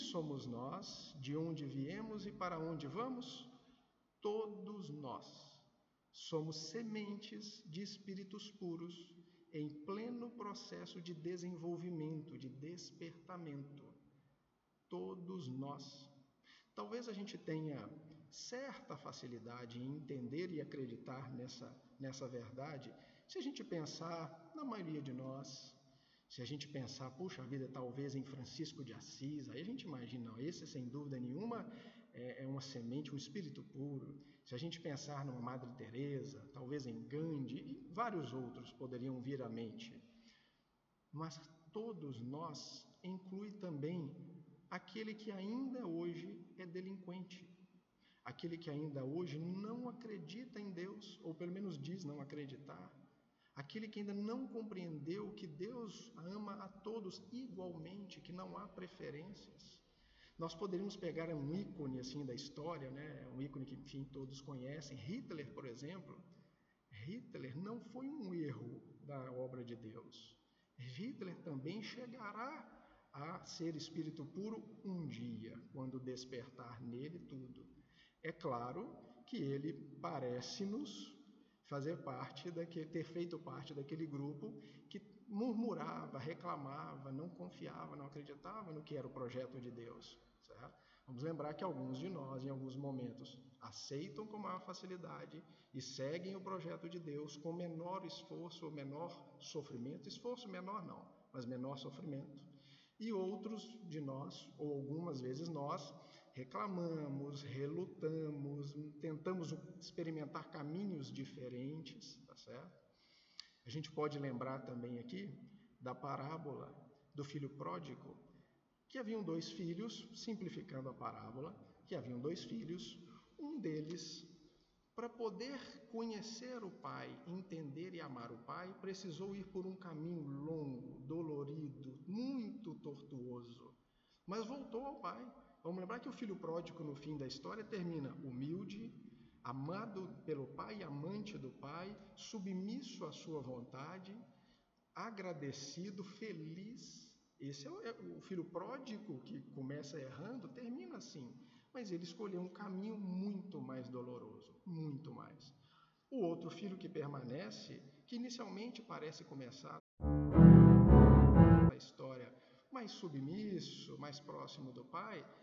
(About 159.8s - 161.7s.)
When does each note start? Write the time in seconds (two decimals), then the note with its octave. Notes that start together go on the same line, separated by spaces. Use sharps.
160.01 D2
160.31 D2 B2 E3 G3
160.86 C#2 G#2 C3 G#3 A3 B3
161.33 F#2 A2 E3 F3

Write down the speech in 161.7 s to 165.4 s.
a história mais submisso, mais próximo do pai,